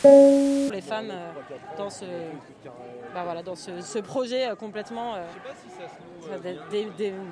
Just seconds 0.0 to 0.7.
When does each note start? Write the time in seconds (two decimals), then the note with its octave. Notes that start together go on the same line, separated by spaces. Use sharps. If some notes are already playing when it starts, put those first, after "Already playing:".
0.04 C#4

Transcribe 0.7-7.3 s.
les femmes euh, dans ce, bah voilà, dans ce, ce projet euh, complètement euh, dé- dé- dé-